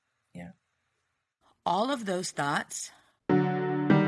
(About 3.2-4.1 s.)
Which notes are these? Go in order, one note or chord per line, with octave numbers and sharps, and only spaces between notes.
D3 F#3
D#3 G3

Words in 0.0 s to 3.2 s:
Yeah. All of those thoughts